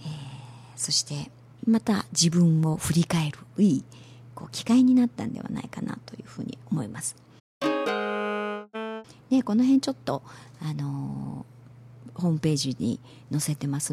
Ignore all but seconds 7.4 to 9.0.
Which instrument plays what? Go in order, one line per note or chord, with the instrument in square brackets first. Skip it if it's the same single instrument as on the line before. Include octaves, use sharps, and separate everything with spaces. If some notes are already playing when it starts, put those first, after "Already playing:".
[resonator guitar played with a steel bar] C4 D#4 G#4 [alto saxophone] C#5
[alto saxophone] G#3 [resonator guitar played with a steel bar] A#4 C5 F#5
[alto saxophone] A3